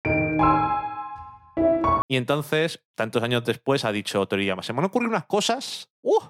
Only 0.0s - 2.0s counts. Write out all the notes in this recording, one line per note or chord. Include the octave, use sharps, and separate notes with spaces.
D#3 D7
G#5 C6 E6
E4
C#6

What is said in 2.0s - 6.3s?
Y entonces, tantos años después, ha dicho Toriyama, se me han ocurrido unas cosas uh,